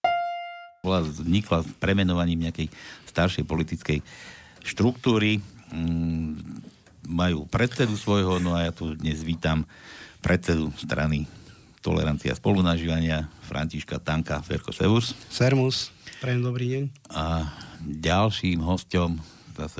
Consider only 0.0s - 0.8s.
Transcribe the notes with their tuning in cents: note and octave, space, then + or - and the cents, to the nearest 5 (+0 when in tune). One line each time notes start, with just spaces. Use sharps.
F5 -10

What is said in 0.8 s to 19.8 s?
bola vznikla premenovaním nejakej staršej politickej štruktúry. Mm, majú predsedu svojho, no a ja tu dnes vítam predsedu strany Tolerancia spolunažívania Františka Tanka Ferko Sevus. Sermus, prajem dobrý deň. A ďalším hostom zase